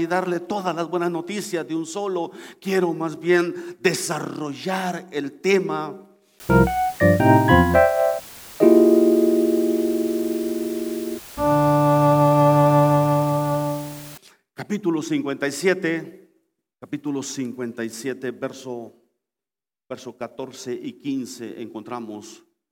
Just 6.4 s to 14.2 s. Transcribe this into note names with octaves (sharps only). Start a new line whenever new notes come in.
C2 F3 E4 A#4
F#5
G2 F3 D5 A#6
A2 C3 D#4 G5 A#5
E2 F3 C4 F4 B5 G#6
C5 D5 E5 G5
A#3 E4 F4 G4 G#4 D#5
D3 D4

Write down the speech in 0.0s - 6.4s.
Y darle todas las buenas noticias de un solo. Quiero más bien desarrollar el tema.